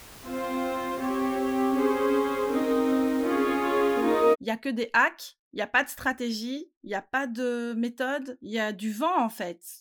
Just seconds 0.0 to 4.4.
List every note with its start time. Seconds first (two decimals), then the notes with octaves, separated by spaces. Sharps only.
0.23 C4 F4 C5
0.99 C4 G4 C#5
1.74 C#4 G#4 C5
2.50 C4 D#4 A#4
3.25 C#4 F4 G#4 C#5
4.01 A#3 D#4 A#4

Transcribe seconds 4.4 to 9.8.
Il y a que des hacks il n'y a pas de stratégie il n'y a pas de méthode il y a du vent en fait.